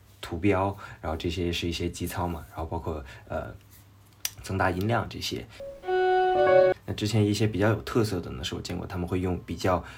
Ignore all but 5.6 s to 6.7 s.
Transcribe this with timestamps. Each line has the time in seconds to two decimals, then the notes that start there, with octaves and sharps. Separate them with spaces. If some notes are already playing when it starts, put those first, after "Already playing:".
Already playing: C#5
5.85 F#4
6.34 F#4 D5
6.47 C#5